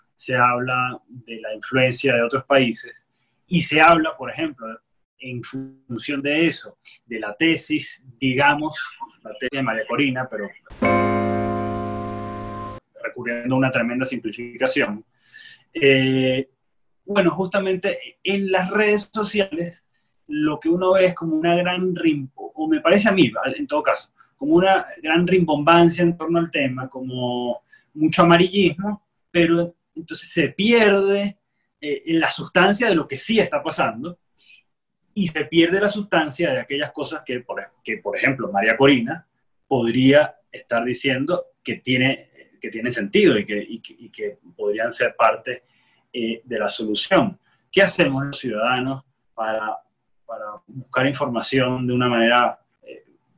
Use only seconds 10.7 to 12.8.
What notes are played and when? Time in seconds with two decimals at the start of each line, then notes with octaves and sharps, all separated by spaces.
10.82 G#2 C4 F4 D5 C#7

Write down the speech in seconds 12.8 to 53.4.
recurriendo a una tremenda simplificación. Eh, bueno, justamente en las redes sociales lo que uno ve es como una gran rimbo, o me parece a mí, en todo caso, como una gran rimbombancia en torno al tema, como mucho amarillismo, pero entonces se pierde eh, la sustancia de lo que sí está pasando y se pierde la sustancia de aquellas cosas que, por, que, por ejemplo, María Corina podría estar diciendo que tiene, que tiene sentido y que, y que, podrían ser parte eh, de la solución. ¿Qué hacemos los ciudadanos para, para buscar información de una manera eh,